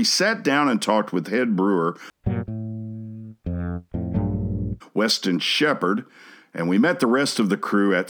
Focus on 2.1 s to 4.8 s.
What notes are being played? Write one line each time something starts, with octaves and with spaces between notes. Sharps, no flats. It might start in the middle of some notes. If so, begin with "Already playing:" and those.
G2 A#2 F#3
A2
F2
F2 A2
A#1 G2 F#3 A3